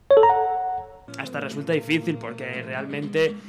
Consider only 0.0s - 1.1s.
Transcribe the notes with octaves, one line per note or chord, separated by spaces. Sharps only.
C#5
A4
A#5
F#5